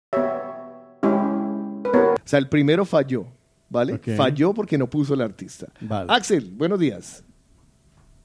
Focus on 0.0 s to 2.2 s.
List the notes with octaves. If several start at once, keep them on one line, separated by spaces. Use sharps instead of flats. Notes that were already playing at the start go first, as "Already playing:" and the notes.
B3 G4 C#5 E5
G#3 C#4 E4 G4
B4
B3 E4 G4 A#4 C#5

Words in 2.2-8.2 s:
O sea, el primero falló, ¿vale? Falló porque no puso el artista. Vale. Axel, buenos días.